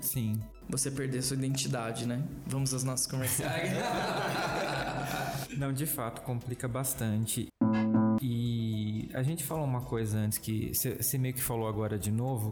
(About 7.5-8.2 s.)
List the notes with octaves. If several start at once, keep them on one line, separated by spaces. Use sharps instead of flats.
A2
A2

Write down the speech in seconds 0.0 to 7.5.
Sim. Você perder sua identidade, né? Vamos aos nossos comerciais. Não, de fato, complica bastante.